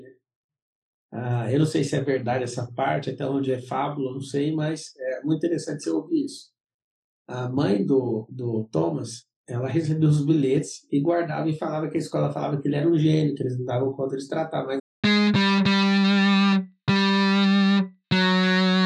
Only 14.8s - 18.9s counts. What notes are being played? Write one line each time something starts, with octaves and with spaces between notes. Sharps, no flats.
G#3
G3
G3
G3
F#3